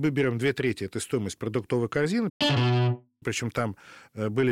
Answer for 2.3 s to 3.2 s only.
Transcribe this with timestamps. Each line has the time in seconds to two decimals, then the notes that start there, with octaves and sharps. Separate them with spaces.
2.42 D4
2.49 C#3
2.57 B2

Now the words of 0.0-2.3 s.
мы берем две трети, это стоимость продуктовой корзины,